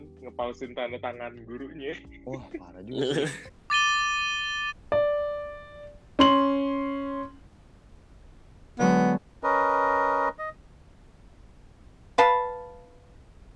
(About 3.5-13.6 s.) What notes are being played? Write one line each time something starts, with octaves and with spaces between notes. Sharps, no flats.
D6 A6 D#7 G7
D5
C#4 C6 F#7
D3 F#3 G#3 B3
C#4 A#4 B4 D#5
D#5
B4 F5 A5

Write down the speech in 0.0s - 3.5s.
ngepalsin tanda tangan gurunya. Wah parah juga